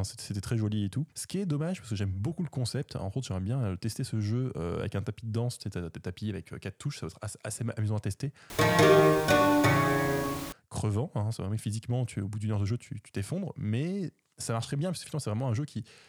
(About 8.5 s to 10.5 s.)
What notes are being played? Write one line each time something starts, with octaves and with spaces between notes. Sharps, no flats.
D#3 F3
D#3 G4
D4 F#4
E2 C#3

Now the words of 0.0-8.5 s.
C'était très joli et tout. Ce qui est dommage parce que j'aime beaucoup le concept. En gros, j'aimerais bien euh, tester ce jeu euh, avec un tapis de danse, tapis avec euh, quatre touches, ça va être assez, assez amusant à tester,